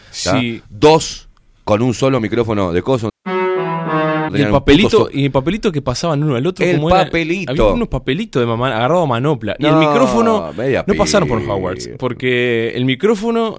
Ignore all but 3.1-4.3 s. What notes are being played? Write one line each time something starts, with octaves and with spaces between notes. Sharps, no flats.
F#3
E3
D#3